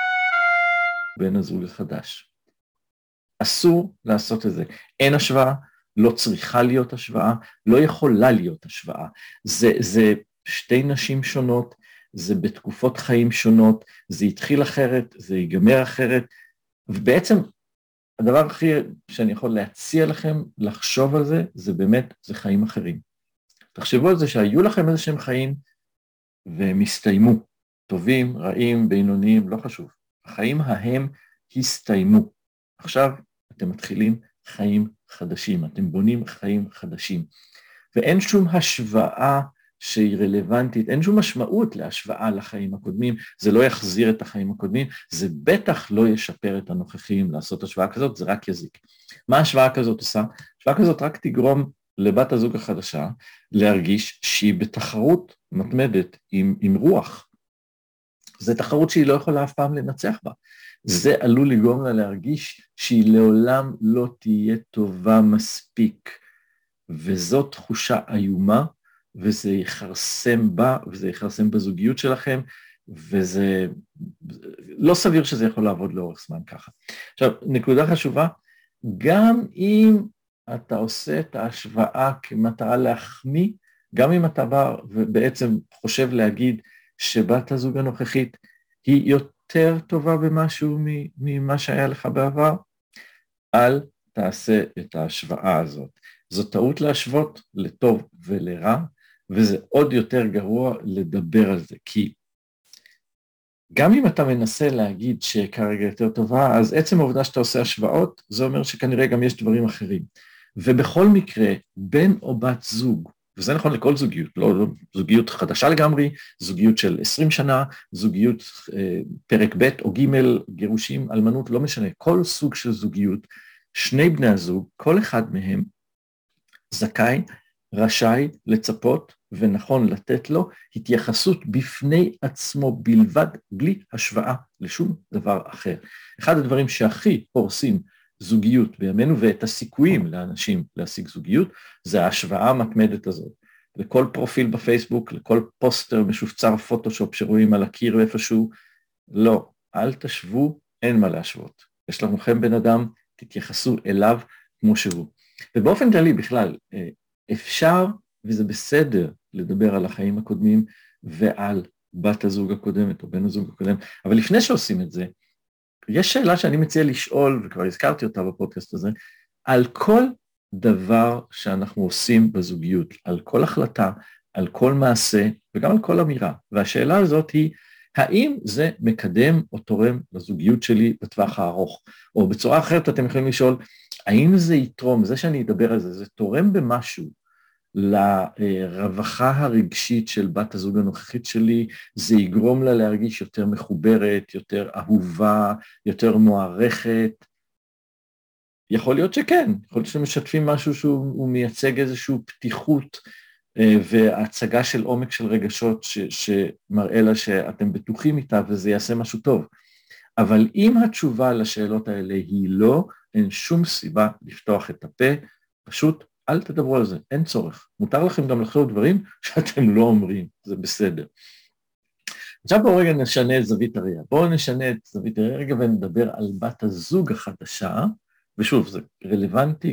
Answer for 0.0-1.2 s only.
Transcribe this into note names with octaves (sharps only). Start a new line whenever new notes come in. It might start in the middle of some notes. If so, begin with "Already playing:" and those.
Already playing: F#5
F5